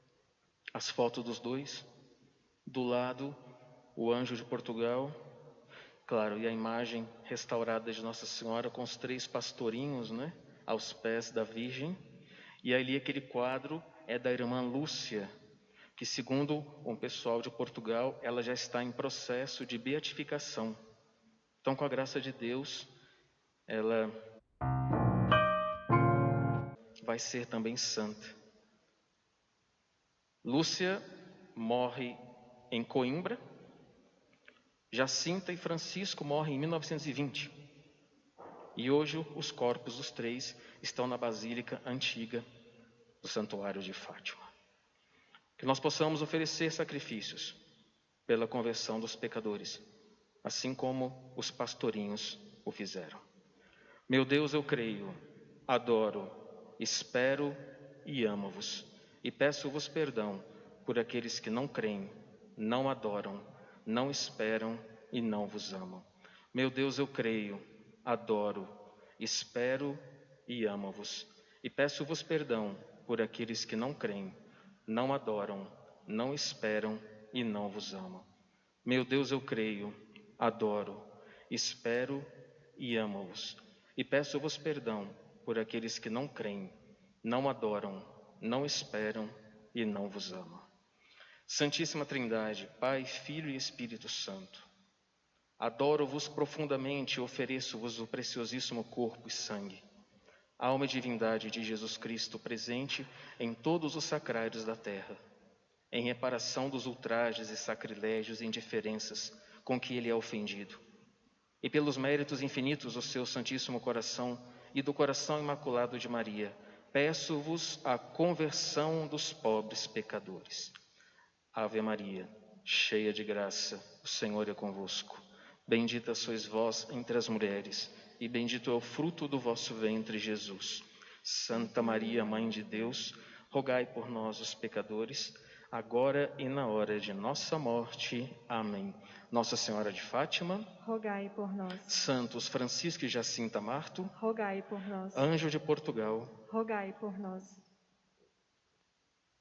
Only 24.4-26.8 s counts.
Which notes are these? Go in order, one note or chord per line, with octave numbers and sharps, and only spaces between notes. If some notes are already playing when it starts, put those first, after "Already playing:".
C2
D1 B1 A#2
D#5 D6 G6 D#7 F#7
D#1 A#2 C#3 F4 C6 C#7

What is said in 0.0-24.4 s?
as fotos dos dois. Do lado, o anjo de Portugal, Claro, e a imagem restaurada de Nossa Senhora com os três pastorinhos, né, aos pés da Virgem. E ali aquele quadro é da irmã Lúcia, que segundo um pessoal de Portugal, ela já está em processo de beatificação. Então, com a graça de Deus, ela